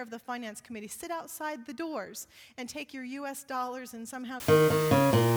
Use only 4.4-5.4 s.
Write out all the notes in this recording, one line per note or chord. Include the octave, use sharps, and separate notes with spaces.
D#3
D#3
C#3
A#2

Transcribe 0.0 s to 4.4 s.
of the finance committee, sit outside the doors and take your US dollars and somehow